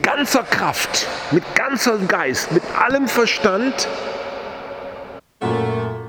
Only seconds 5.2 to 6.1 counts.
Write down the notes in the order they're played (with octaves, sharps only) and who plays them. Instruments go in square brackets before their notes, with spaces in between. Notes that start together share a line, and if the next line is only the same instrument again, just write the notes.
[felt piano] F#2 A#2 F#5 [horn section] A3